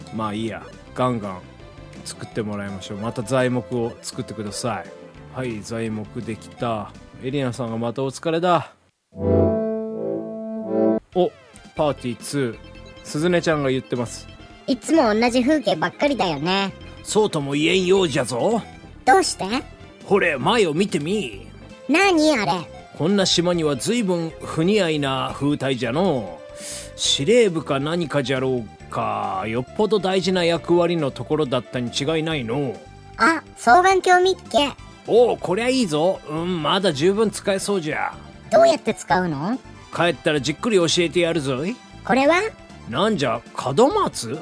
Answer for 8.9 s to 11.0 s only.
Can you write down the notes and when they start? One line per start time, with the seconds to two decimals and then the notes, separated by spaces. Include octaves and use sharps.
9.15 F#2 E3 G3 A3
9.87 A2 E3 G3
10.60 A2 G3 A3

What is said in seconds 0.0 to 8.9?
まあいいや。ガンガン作ってもらいましょう。また材木を作ってください。はい材木できた。エリナさんがまたお疲れだ。